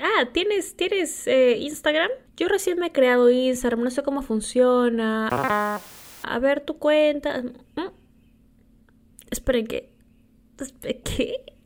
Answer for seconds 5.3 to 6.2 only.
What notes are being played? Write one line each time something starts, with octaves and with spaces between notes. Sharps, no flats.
B2
C#3
C4
G#3